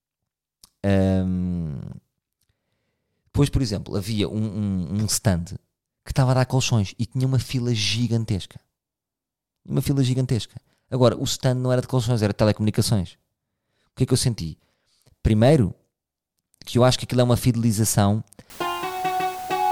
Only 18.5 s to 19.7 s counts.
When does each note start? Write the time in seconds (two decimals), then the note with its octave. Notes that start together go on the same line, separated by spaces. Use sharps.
18.60 F4 G5 A5
18.83 F#4
19.05 F#4
19.20 F#4
19.49 F#4 F#5 G#5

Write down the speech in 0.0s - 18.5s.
Um, depois, por exemplo, havia um, um, um stand que estava a dar colchões e tinha uma fila gigantesca. Uma fila gigantesca. Agora, o stand não era de colchões, era de telecomunicações. O que é que eu senti? Primeiro, que eu acho que aquilo é uma fidelização